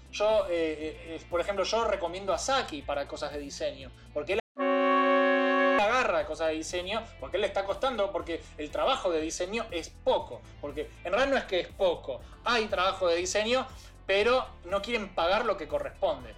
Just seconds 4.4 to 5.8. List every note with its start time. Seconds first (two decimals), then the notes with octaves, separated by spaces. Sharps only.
4.57 C4 F#4 C#5